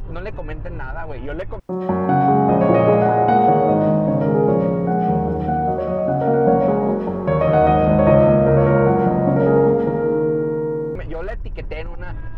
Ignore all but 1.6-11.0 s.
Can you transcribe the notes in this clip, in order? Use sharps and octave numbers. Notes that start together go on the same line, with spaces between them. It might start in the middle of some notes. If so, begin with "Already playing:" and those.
F#3
F#2
C#3 F#5
G#3
A#1 D#5
C#5
A#2
D#5
G#3 G#4
F#5
G#3
A#3 F#5
D#3 C#5
G#1 D#5
G#1
C#3 C#5
A#4
G#3
G#4
A#1 C#5
A#1
G#3 F#5
D#2
F#2 F#5
A#3 F#5
F#3 D#5
C#5
F#3 D#5
D#5
C#3 F#5
A#4
A#3
F#5
F#1 C#5
G#3
F#3
F#2
D#2 C#5
D#5
D#2
F#5
G#1 D#5
G#1
C#5
C#2 D#5
A#3
C#2 A#4
C#5
C#2 A#4
F#2 F#5
F#1 D#5
C#3 C#5
A#4
G#3 G#4
A#4
A#3 G#4
D#3 A#4